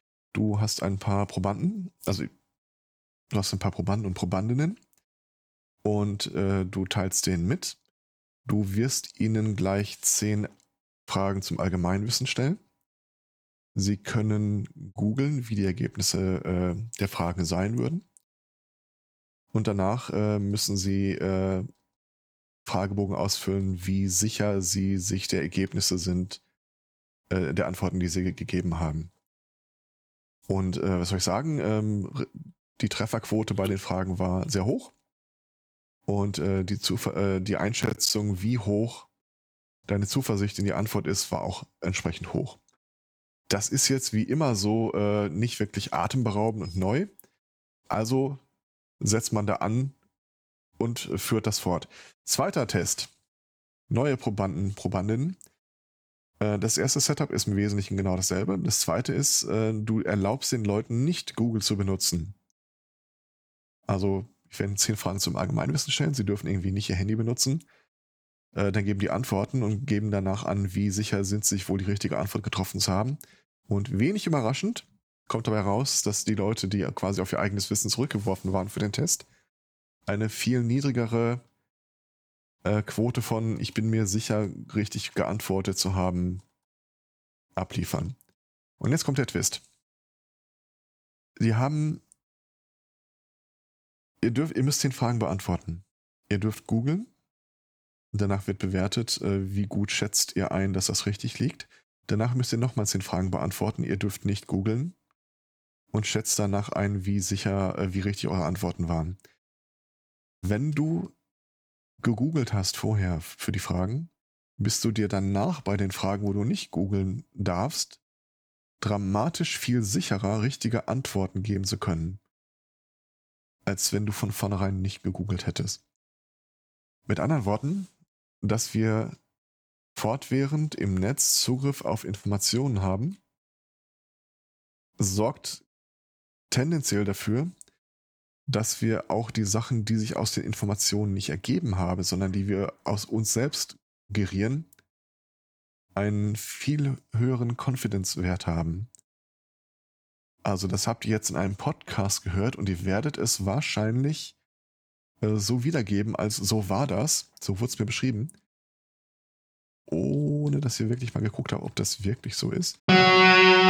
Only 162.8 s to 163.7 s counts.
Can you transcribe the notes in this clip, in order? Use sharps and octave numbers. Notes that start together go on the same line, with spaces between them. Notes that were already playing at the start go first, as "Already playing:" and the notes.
F#3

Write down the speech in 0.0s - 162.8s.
Du hast ein paar Probanden, also du hast ein paar Probanden und Probandinnen und äh, du teilst denen mit. Du wirst ihnen gleich zehn Fragen zum Allgemeinwissen stellen. Sie können googeln, wie die Ergebnisse äh, der Fragen sein würden. Und danach äh, müssen sie äh, Fragebogen ausfüllen, wie sicher sie sich der Ergebnisse sind, äh, der Antworten, die sie gegeben haben. Und äh, was soll ich sagen? Ähm, die Trefferquote bei den Fragen war sehr hoch. Und äh, die, Zuf äh, die Einschätzung, wie hoch deine Zuversicht in die Antwort ist, war auch entsprechend hoch. Das ist jetzt wie immer so äh, nicht wirklich atemberaubend und neu. Also setzt man da an, und führt das fort. Zweiter Test. Neue Probanden, Probandinnen. Äh, das erste Setup ist im Wesentlichen genau dasselbe. Das zweite ist, äh, du erlaubst den Leuten nicht Google zu benutzen. Also, ich werde zehn Fragen zum Allgemeinwissen stellen. Sie dürfen irgendwie nicht ihr Handy benutzen. Äh, dann geben die Antworten und geben danach an, wie sicher sind sie sich wohl die richtige Antwort getroffen zu haben. Und wenig überraschend kommt dabei raus, dass die Leute, die quasi auf ihr eigenes Wissen zurückgeworfen waren für den Test, eine viel niedrigere äh, Quote von, ich bin mir sicher, richtig geantwortet zu haben, abliefern. Und jetzt kommt der Twist. Sie haben, ihr dürft, ihr müsst zehn Fragen beantworten. Ihr dürft googeln. Danach wird bewertet, äh, wie gut schätzt ihr ein, dass das richtig liegt. Danach müsst ihr nochmal zehn Fragen beantworten. Ihr dürft nicht googeln und schätzt danach ein, wie sicher, äh, wie richtig eure Antworten waren. Wenn du gegoogelt hast vorher für die Fragen, bist du dir danach bei den Fragen, wo du nicht googeln darfst, dramatisch viel sicherer, richtige Antworten geben zu können, als wenn du von vornherein nicht gegoogelt hättest. Mit anderen Worten, dass wir fortwährend im Netz Zugriff auf Informationen haben, sorgt tendenziell dafür, dass wir auch die Sachen, die sich aus den Informationen nicht ergeben haben, sondern die wir aus uns selbst gerieren, einen viel höheren Confidence-Wert haben. Also das habt ihr jetzt in einem Podcast gehört und ihr werdet es wahrscheinlich äh, so wiedergeben, als so war das, so wurde es mir beschrieben, ohne dass ihr wirklich mal geguckt habt, ob das wirklich so ist.